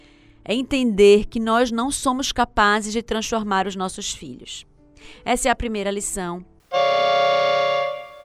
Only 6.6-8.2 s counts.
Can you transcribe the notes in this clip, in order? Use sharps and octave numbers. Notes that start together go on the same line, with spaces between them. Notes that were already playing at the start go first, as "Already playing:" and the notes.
C#5 D5 F5